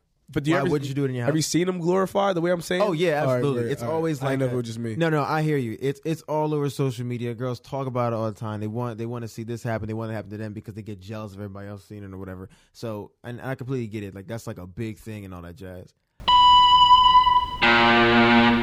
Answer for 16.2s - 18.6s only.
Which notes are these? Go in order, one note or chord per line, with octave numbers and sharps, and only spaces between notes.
B5
A#2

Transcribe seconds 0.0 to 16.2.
but do you Why ever- wouldn't you do it in your house? Have you seen them glorified the way I'm saying? Oh yeah, right, absolutely. great. it's right. always like didn't know that. it was just me. No, no, I hear you. It's it's all over social media. Girls talk about it all the time. They want they want to see this happen. They want it to happen to them because they get jealous of everybody else seeing it or whatever. So, and I completely get it. Like that's like a big thing and all that jazz.